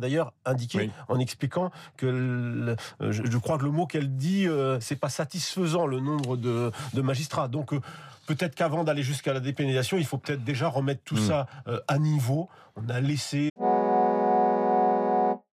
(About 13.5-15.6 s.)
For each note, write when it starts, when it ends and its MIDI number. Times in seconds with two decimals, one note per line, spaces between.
13.59 15.32 54
13.59 15.32 56
13.59 15.32 59